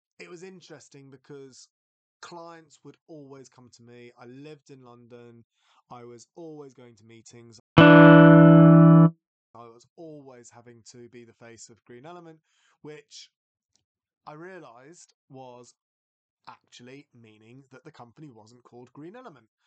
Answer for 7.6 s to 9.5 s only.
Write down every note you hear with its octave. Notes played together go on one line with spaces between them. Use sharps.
E3 D4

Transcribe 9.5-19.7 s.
I was always having to be the face of Green Element, which I realized was actually meaning that the company wasn't called Green Element.